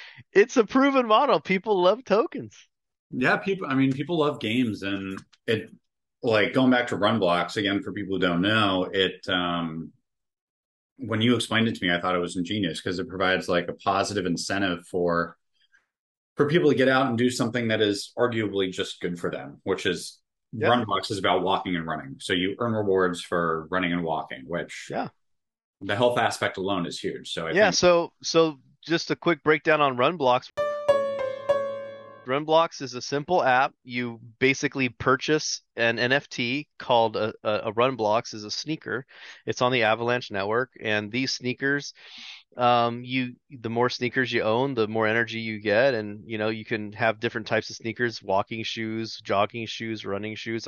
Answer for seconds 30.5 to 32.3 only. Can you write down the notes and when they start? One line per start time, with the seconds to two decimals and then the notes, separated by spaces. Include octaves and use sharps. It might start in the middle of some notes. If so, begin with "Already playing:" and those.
30.57 D5
30.88 C#5
31.19 C5
31.49 C#5